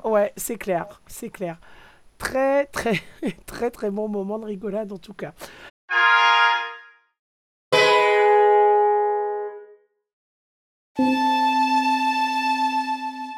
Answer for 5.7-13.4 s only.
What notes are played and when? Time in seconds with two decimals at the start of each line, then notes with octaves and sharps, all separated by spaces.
5.91 F4 G#4 A#4 G#5
7.72 G#3 B4
10.99 C4 A5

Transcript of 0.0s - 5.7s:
Ouais, c'est clair, c'est clair. Très, très, très, très bon moment de rigolade en tout cas.